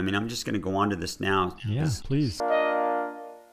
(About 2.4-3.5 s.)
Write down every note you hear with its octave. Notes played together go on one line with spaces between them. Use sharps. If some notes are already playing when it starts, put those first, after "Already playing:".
Already playing: A#3 D4 F4
D#5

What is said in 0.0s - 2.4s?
I mean, I'm just going to go on to this now. Yeah, please.